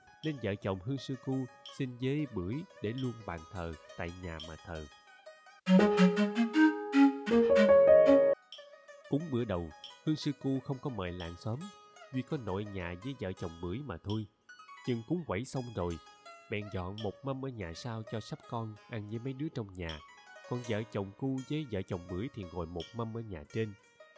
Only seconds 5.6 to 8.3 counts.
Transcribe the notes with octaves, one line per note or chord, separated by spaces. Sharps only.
F#3
G#3 G#4
F#3
G#3
A#3
D#4
C#4
G#3
A#3 A#4
C#5
G#3
C#5
D#5
C#4 C#5